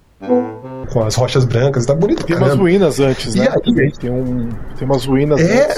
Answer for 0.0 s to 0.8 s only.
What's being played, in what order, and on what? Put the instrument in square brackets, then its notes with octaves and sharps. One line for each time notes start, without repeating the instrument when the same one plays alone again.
[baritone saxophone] G2
[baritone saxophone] A2 [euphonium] B3
[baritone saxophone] C3